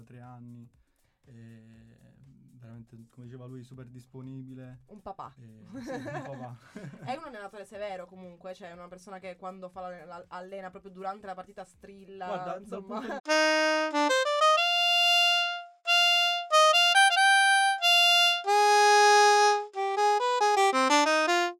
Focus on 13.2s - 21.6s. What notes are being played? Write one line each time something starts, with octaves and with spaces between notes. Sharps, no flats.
D#4
D4
C5
D5
D#5
F5
F5
D#5
F5
G5
F5
G5
F5
G#4
G4
G#4
B4
G#4
G4
C4
D4
D#4
F4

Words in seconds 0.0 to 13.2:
tre anni. E veramente, come diceva lui, super disponibile. Un papà. E, sì, un papà. È un allenatore severo comunque, cioè è una persona che quando fa la- la- allena proprio durante la partita strilla. Guarda, dal insomma. punto di